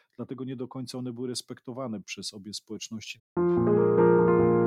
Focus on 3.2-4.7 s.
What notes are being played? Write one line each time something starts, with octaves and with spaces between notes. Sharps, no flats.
F3 F4
A#2
G#3 G#4
A#3
F3 A#3 A#4
F3
F4
A#2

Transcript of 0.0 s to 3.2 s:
dlatego nie do końca one były respektowane przez obie społeczności.